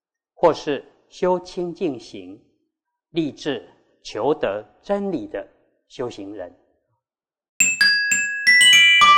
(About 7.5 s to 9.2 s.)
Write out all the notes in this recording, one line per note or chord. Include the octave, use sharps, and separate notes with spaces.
E7
G#6
E7
B6
F#7
D7
D6